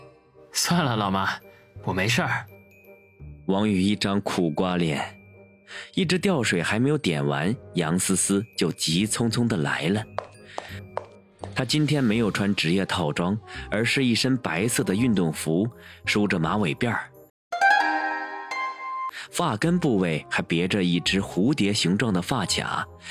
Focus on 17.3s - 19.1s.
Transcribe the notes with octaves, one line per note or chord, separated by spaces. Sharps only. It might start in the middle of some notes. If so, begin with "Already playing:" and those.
F5
G5
G#5
C4 D#4 G4 A#5
C6